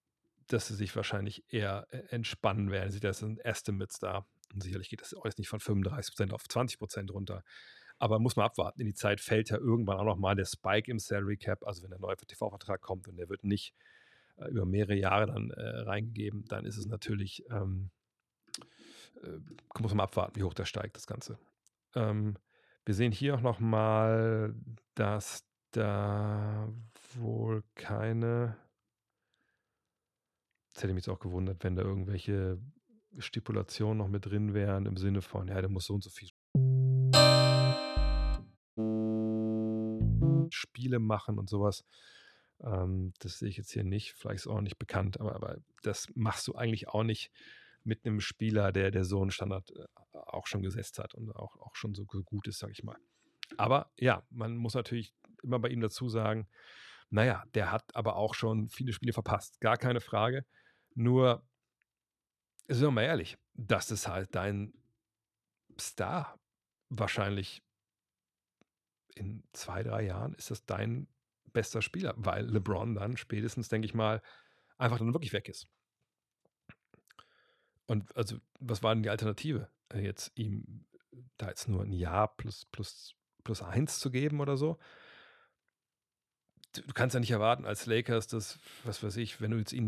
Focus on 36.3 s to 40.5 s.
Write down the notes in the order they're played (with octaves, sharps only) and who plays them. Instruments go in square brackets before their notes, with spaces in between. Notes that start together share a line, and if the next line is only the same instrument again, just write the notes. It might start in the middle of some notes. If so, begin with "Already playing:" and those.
[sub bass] C3
[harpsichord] C4 D#4 D5
[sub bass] G1
[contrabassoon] A2
[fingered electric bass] A1
[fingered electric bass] C#3 [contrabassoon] E3